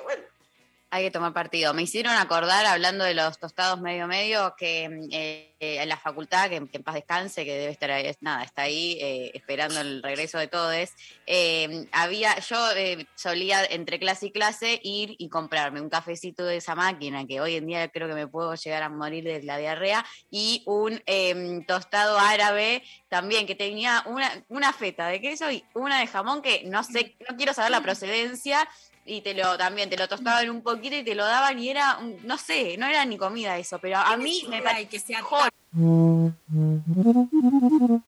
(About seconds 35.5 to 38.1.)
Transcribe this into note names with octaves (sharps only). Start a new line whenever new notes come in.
E3
D#3
E3
F#3
A#3
B3
D#4
B3
C#4
B3
D#4
B3
A#3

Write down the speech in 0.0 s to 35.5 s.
Bueno. Hay que tomar partido. Me hicieron acordar, hablando de los tostados medio medio, que mm, eh, en la facultad, que, que en paz descanse, que debe estar ahí, nada, está ahí eh, esperando el regreso de todos. eh, había, yo eh, solía entre clase y clase ir y comprarme un cafecito de esa máquina, que hoy en día creo que me puedo llegar a morir de la diarrea, y un em, tostado árabe también, que tenía una, una feta de queso y una de jamón que no sé, no quiero saber la procedencia, y te lo también te lo tostaban un poquito y te lo daban y era un- no sé no era ni comida eso pero a mí me parece que sea mejor.